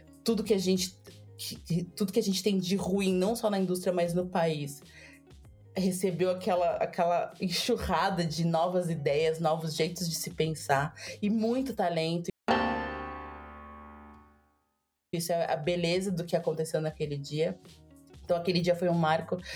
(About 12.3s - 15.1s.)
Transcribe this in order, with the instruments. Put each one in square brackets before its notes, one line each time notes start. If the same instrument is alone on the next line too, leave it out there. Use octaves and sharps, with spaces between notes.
[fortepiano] D2 G4 A5 [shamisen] A#3 C4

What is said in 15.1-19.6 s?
Isso é a beleza do que aconteceu naquele dia. Então, aquele dia foi um marco